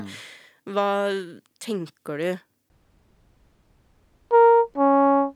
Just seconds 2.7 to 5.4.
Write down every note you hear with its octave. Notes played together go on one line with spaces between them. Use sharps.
A#4
C#4